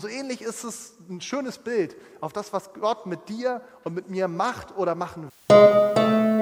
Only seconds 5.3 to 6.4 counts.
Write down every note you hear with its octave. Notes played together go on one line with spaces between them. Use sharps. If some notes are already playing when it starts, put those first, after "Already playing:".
G#3
A3